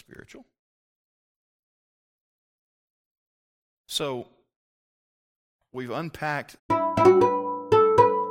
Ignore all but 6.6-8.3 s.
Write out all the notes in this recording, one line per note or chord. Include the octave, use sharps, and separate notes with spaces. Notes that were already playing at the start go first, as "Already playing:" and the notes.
E4
E4
F#4
B4
A4
B4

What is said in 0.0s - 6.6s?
spiritual. So we've unpacked